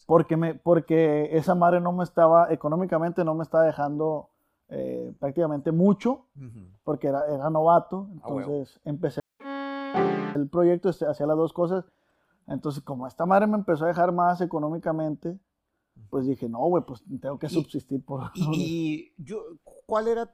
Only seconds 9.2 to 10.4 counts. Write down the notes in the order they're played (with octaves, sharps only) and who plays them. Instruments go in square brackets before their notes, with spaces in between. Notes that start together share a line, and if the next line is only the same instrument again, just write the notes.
[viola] C#4
[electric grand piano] D3 F3 G#3 [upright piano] G4 F#5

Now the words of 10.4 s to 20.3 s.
el proyecto, este, hacía las dos cosas. Entonces, como esta madre me empezó a dejar más económicamente, pues dije, no, güey, pues tengo que subsistir por... Y, y yo, ¿cuál era